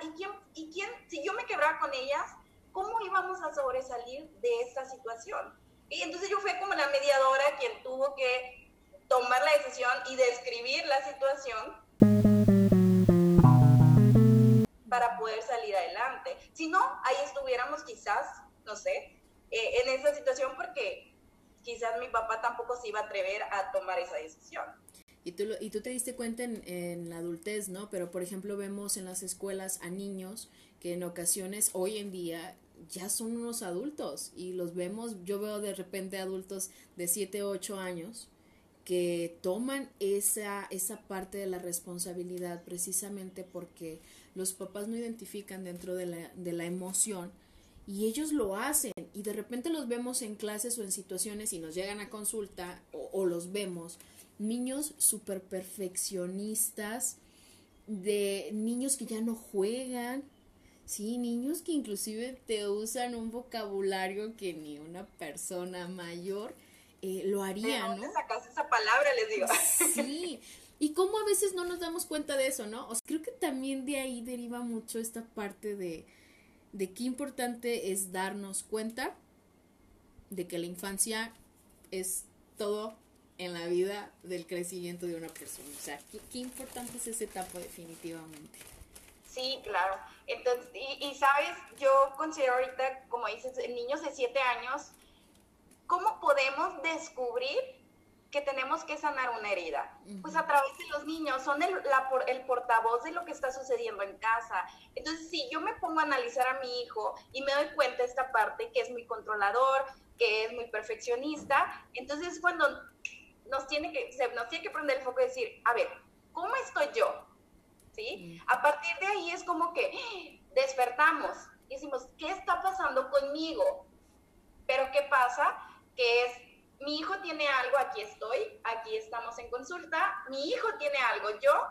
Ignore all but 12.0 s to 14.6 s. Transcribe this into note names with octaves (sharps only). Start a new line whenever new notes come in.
A2 G#3
G#3
G3
F#3
F3
E3
B2 D#3
D3
D#3
G#3
A3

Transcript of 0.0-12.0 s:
¿Y quién? ¿Y quién? Si yo me quebraba con ellas, ¿cómo íbamos a sobresalir de esta situación? Y entonces yo fui como la mediadora quien tuvo que tomar la decisión y describir la situación